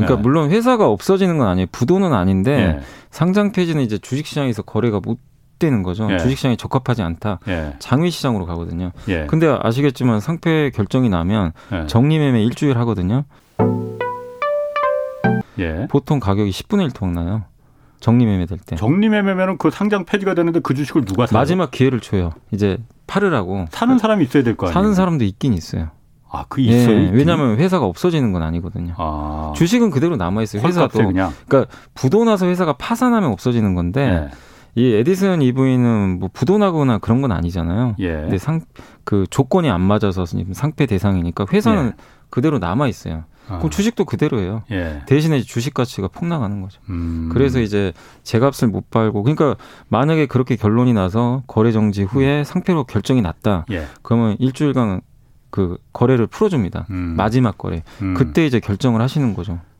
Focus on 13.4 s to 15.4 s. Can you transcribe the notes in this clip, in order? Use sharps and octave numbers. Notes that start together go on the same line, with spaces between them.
A2 F#3 B3 A4
B4
D5
D5
C5
B2 F#3 A3 G5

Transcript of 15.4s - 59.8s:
예. 보통 가격이 10분의 1 토막 나요. 정리매매 될 때. 정리매매면 그 상장 폐지가 되는데 그 주식을 누가 사요? 마지막 기회를 줘요. 이제 팔으라고. 사는 사람이 있어야 될 거 아니에요? 사는 사람도 있긴 있어요. 아, 그 있어요. 예, 왜냐하면 회사가 없어지는 건 아니거든요. 아. 주식은 그대로 남아 있어요. 회사도. 그냥. 그러니까 부도 나서 회사가 파산하면 없어지는 건데 예. 이 에디슨 EV는 뭐 부도나거나 그런 건 아니잖아요. 예. 근데 상 그 조건이 안 맞아서 상패 대상이니까 회사는 예. 그대로 남아 있어요. 아. 그럼 주식도 그대로예요. 예. 대신에 주식 가치가 폭락하는 거죠. 음. 그래서 이제 제값을 못 팔고 그러니까 만약에 그렇게 결론이 나서 거래 정지 후에 음. 상패로 결정이 났다. 예. 그러면 일주일간 그 거래를 풀어줍니다. 음. 마지막 거래. 음. 그때 이제 결정을 하시는 거죠.